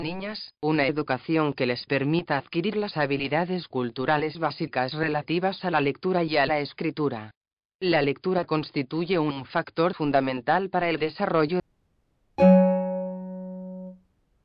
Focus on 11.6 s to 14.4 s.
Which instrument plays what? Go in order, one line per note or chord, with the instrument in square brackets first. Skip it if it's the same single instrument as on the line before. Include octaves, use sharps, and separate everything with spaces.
[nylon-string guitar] F#3 C#5 G#5